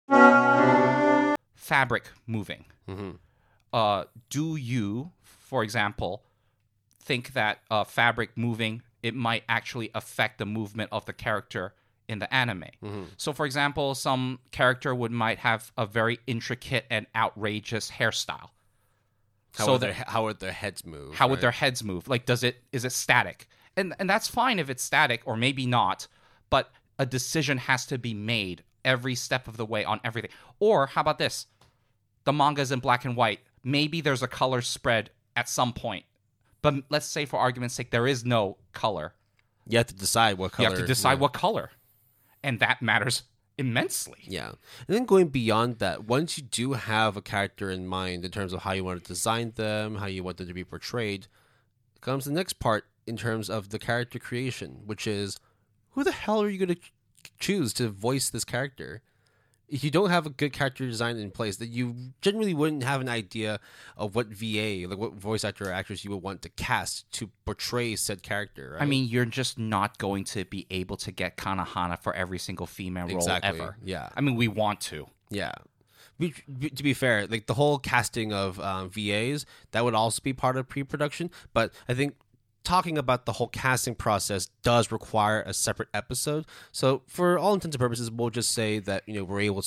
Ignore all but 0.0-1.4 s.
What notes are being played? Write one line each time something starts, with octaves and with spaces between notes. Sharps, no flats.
B2 C#4
B2
C3 D4
C3
C3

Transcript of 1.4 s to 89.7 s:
fabric moving. Uh, do you, for example, think that uh, fabric moving it might actually affect the movement of the character in the anime? Mm-hmm. So, for example, some character would might have a very intricate and outrageous hairstyle. How So would the- their how would their heads move? how would their heads move? Like does it is it static? And and that's fine if it's static or maybe not but a decision has to be made every step of the way on everything. Or how about this? The manga's in black and white. Maybe there's a color spread at some point but let's say for argument's sake there is no color You have to decide what color. you have to decide yeah. what color and that matters immensely Yeah. And then going beyond that, once you do have a character in mind in terms of how you want to design them, how you want them to be portrayed, comes the next part in terms of the character creation, which is who the hell are you going to choose to voice this character? If you don't have a good character design in place, that you generally wouldn't have an idea of what VA, like what voice actor or actress you would want to cast to portray said character. Right? I mean, you're just not going to be able to get Kanahana for every single female role Exactly, ever. yeah. I mean, we want to. Yeah. Be, be- to be fair, like the whole casting of um, VAs, that would also be part of pre-production. But I think talking about the whole casting process does require a separate episode. So for all intents and purposes, we'll just say that you know we're able to